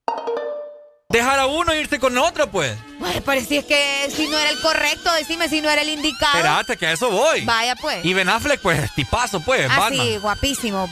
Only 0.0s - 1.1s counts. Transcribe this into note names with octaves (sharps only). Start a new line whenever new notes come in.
A#5
D#5
A#4
D5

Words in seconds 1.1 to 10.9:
Dejar a uno e irse con otro, pues. Pues, si es que si no era el correcto, decime si no era el indicado. Espérate, que a eso voy. Vaya, pues. Y Ben Affleck, pues, tipazo, pues. Ah, sí, guapísimo.